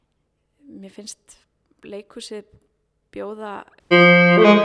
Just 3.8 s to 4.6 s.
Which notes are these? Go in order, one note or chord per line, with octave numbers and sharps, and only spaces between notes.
F3
A3
G#3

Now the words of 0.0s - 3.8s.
Mér finnst leikusið bjóða